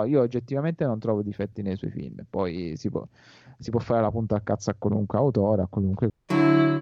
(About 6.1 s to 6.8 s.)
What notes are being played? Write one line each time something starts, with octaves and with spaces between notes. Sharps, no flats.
D3 F#3 E4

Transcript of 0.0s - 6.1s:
io oggettivamente non trovo difetti nei suoi film. Poi si può, si può fare la punta a cazzo a qualunque autore, a qualunque